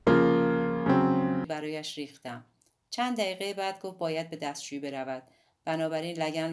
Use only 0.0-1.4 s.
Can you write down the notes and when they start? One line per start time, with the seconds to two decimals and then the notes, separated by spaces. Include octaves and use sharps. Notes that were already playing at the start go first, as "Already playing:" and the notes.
0.07 C#3 F3 A#3 F4
0.86 C#3 F#3 C4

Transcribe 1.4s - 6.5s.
برایش ریختم. چند دقیقه بعد گفت باید به دستشویی برود. بنابراین لگن